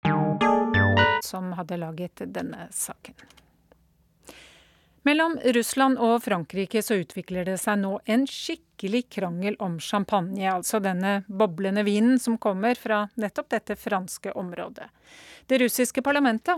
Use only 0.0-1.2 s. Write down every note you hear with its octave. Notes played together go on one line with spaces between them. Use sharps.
D3 D#3 G3 G#5
G#3 A#3 G#4 A4 D5
G2 A6
A#5 B5 F#6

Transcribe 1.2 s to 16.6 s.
som hadde laget denne saken. Mellom Russland og Frankrike så utvikler det seg nå en skikkelig krangel om champagne, altså denne boblende vinen som kommer fra nettopp dette franske området. Det russiske parlamentet